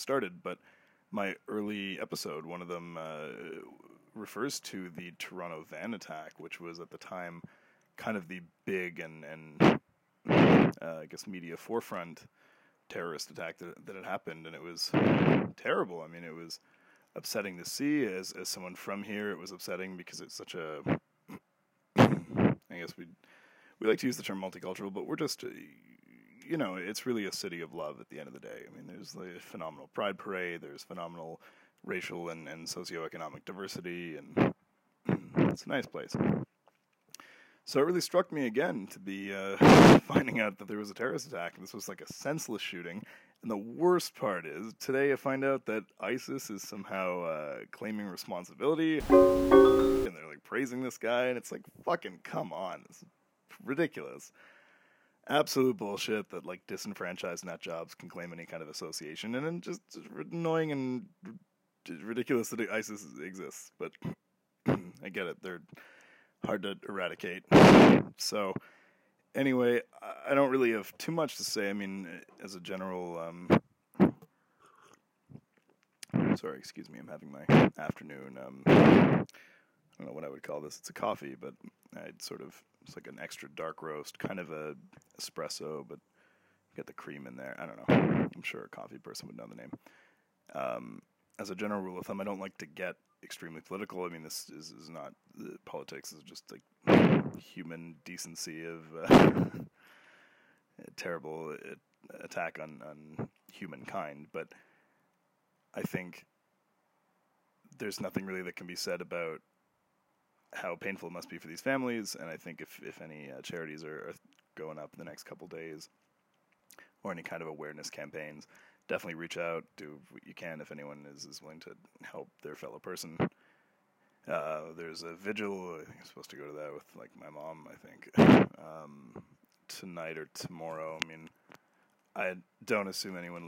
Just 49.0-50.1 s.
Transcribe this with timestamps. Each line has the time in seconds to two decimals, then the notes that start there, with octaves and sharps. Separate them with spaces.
49.10 C#4 F#4 A4 C#5
49.51 C#4 E4 G4 C5 D6
49.65 D#6
49.79 E6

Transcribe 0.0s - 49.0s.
started, but my early episode, one of them uh, refers to the Toronto van attack, which was at the time kind of the big and and uh, I guess media forefront terrorist attack that, that had happened, and it was terrible. I mean, it was upsetting to see as as someone from here. It was upsetting because it's such a I guess we we like to use the term multicultural, but we're just you know, it's really a city of love at the end of the day. I mean, there's the phenomenal pride parade, there's phenomenal racial and, and socioeconomic diversity, and it's a nice place. So it really struck me again to be uh, finding out that there was a terrorist attack. This was like a senseless shooting. And the worst part is, today I find out that ISIS is somehow uh, claiming responsibility